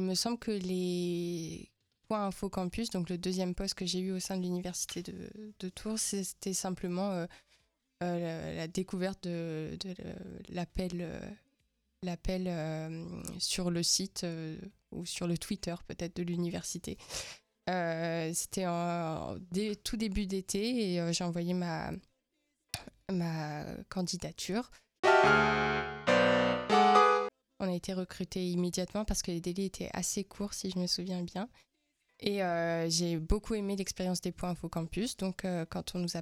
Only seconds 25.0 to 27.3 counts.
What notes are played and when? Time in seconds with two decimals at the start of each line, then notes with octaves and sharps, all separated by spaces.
25.04 F#4 G4 D#5 E5 A5 F6
25.23 D2 G#4 F6
26.07 B1 B3 C5 D5
26.70 G#3 A4 F#5 D6
26.95 G#4 B4 D6 D#6